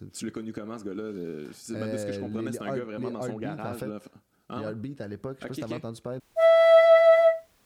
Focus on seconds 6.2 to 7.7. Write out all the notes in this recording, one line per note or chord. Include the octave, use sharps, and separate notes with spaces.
E5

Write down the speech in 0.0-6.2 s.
Tu l'as connu comment, ce gars-là? euh, ben, de ce que je comprenais, c'est un gars vraiment dans son garage. Ah, Il y a le beat à l'époque, je sais pas si t'avais entendu parler